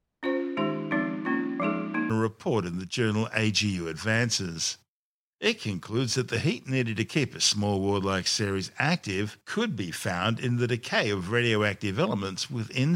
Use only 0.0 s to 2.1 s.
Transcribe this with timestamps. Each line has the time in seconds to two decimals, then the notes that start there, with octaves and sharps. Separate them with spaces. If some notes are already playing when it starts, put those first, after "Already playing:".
0.23 C#4 F4 C5
0.57 D#3 G#3 D#4 G4
0.91 F3 G#3 C4 D#4
1.25 A#3 C#4 F4
1.60 F3 G#3 D#4 G#4
1.94 A#3 D#4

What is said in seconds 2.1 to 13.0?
a report in the journal AGU Advances. It concludes that the heat needed to keep a small world like Ceres active could be found in the decay of radioactive elements within